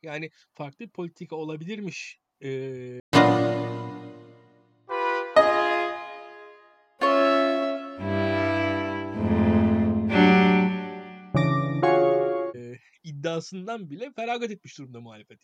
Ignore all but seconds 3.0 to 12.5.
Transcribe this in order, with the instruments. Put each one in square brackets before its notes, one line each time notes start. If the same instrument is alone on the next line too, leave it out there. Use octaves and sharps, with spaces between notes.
[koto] A#2 F#3 B3 D4 F4 D#5
[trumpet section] F4 G4 B4
[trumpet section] F4 G#4 [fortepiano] D#5
[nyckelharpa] C#4 E5 [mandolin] F4 C#5
[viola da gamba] G2 G3 E4
F2 G#2 A3
F#3 D4 G4
[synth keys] C#3 E3 D4 D6 A#6
F4 F#4 G#4 C#5 F5 C#6